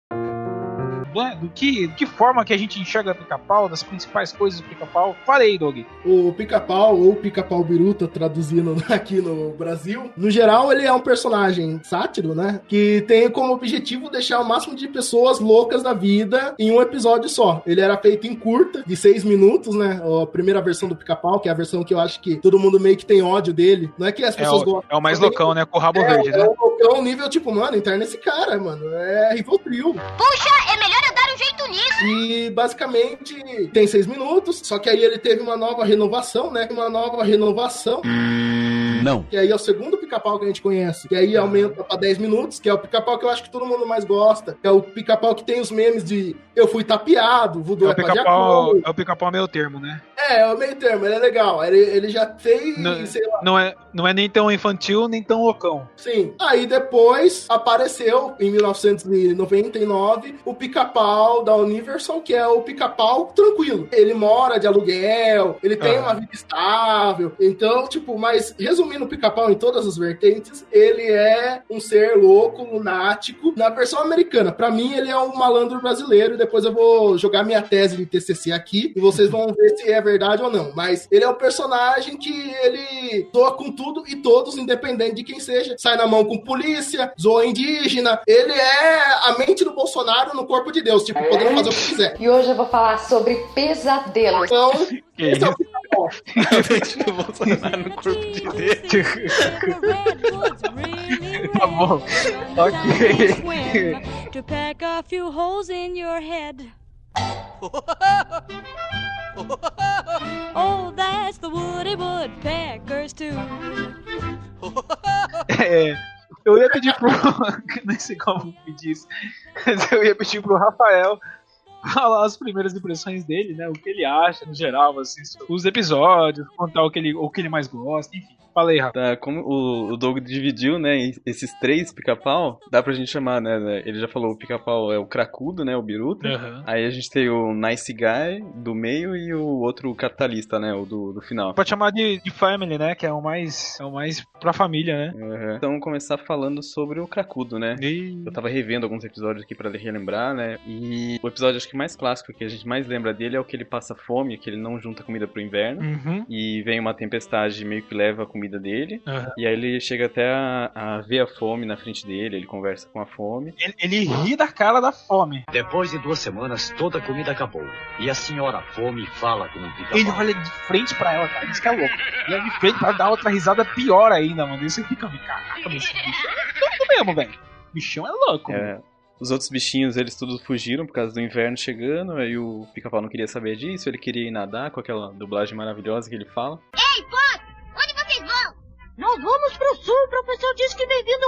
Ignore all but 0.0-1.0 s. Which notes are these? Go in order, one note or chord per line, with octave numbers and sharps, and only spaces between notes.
A#2 F4
A#2
F#3
F#3
C3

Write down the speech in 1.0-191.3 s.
né? do que, de que forma que a gente enxerga o pica-pau, das principais coisas do pica-pau. Fale aí, Doug. O pica-pau, ou pica-pau biruta, traduzindo aqui no Brasil, no geral, ele é um personagem sátiro, né? Que tem como objetivo deixar o máximo de pessoas loucas da vida em um episódio só. Ele era feito em curta, de seis minutos, né? A primeira versão do pica-pau, que é a versão que eu acho que todo mundo meio que tem ódio dele. Não é que as É pessoas o, gostam. é o mais loucão, né? Com o rabo É, verde, é né? um loucão nível tipo, mano, interna esse cara, mano. É Rivotril. Puxa, é melhor eu dar um jeito nisso. E basicamente tem seis minutos, só que aí ele teve uma nova renovação, né? Uma nova renovação, Não. que aí é o segundo pica-pau que a gente conhece, que aí aumenta pra 10 minutos, que é o pica-pau que eu acho que todo mundo mais gosta. É o pica-pau que tem os memes de eu fui tapeado, voodoo É é, o pra pica-pau Jacu. é o pica-pau meio termo, né? É, é o meio termo, ele é legal. Ele, ele já fez, Não- sei lá, Não é, não é nem tão infantil, nem tão loucão. Sim. Aí depois apareceu, em 1999, o pica-pau da Universal, que é o pica-pau tranquilo. Ele mora de aluguel, ele tem Ah. uma vida estável. Então, tipo, mas resumindo o pica-pau em todas as vertentes, ele é um ser louco, lunático. Na versão americana, pra mim, ele é um malandro brasileiro. Depois eu vou jogar minha tese de TCC aqui e vocês vão ver se é verdade ou não. Mas ele é um personagem que ele zoa com tudo e todos, independente de quem seja. Sai na mão com polícia, zoa indígena. Ele é a mente do Bolsonaro no corpo de Deus, tipo, podendo fazer o que quiser. E hoje eu vou falar sobre pesadelos. Então, Que esse é o do Bolsonaro no corpo de Deus. Tá bom. Ok. To peck a few holes in your head. Oh, that's the Woody Woodpeckers too. É, eu ia pedir pro. Não sei como pedir isso. Mas eu ia pedir pro Rafael as primeiras impressões dele, né? O que ele acha, no geral, assim, os episódios, contar o que ele, o que ele mais gosta, enfim. Fala aí, Rafa. Tá, como o, o Doug dividiu, né, esses três pica-pau, dá pra gente chamar, né, né, ele já falou o pica-pau é o cracudo, né, o biruta. Aham. Aí a gente tem o Nice Guy do meio e o outro capitalista, né, o do, do final. Pode chamar de, de family, né? Que é o mais. É o mais pra família, né? Uhum. Então, vamos começar falando sobre o cracudo, né? E. Eu tava revendo alguns episódios aqui pra relembrar, né? E o episódio acho que que mais clássico, que a gente mais lembra dele é o que ele passa fome, que ele não junta comida pro inverno. Uhum. E vem uma tempestade meio que leva a comida dele. Aham. E aí ele chega até a, a ver a fome na frente dele, ele conversa com a fome. Ele, ele ri da cara da fome. Depois de duas semanas, toda a comida acabou. E a senhora fome fala com o pica-pau. Ele olha de frente pra ela, cara. Isso que é louco. E aí de frente pra dar outra risada pior ainda, mano. E você fica, caraca, bicho é louco mesmo, velho. O bichão é louco. mano. É, os outros bichinhos, eles todos fugiram por causa do inverno chegando, aí o pica-pau não queria saber disso, ele queria ir nadar com aquela dublagem maravilhosa que ele fala. Ei, Fox! Nós vamos pro sul, o professor disse que vem vindo